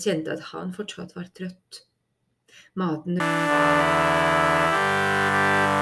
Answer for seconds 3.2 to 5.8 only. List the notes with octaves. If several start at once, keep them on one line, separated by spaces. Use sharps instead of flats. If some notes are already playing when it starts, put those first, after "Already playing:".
Already playing: E3 D4
E2 D3
E4
G2 D3 G4
G4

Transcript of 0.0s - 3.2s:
kjente at han fortsatt var trøtt. Maten